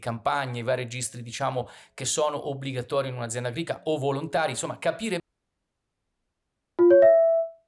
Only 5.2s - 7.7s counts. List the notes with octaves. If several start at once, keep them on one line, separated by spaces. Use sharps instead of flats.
F4
C#5
E5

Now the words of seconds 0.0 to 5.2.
campagna, i vari registri diciamo che sono obbligatori in un'azienda agricola o volontari, insomma capire